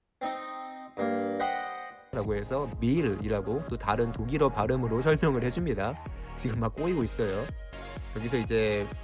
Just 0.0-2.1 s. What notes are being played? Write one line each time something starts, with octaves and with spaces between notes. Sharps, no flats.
C4 D#4
G2 A#3
C5 D#5 F#5 G5 B5